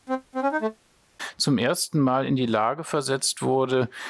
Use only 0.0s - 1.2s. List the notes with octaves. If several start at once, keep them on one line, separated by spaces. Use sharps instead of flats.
C4
C4
C#4
D#4
A3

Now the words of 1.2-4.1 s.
zum ersten Mal in die Lage versetzt wurde,